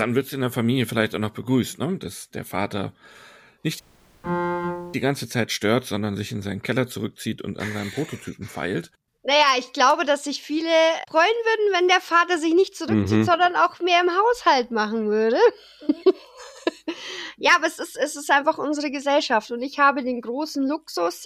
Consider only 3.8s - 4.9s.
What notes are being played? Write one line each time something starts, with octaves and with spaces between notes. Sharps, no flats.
F3